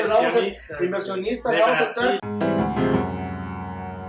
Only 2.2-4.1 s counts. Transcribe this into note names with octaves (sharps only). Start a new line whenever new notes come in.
G#2
E3 G3 C4 E4
D2
C3 F3 G#3 C4
F#2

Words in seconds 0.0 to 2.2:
Vamos a, Inversionista. inversionistas, De vamos a entrar Brasil.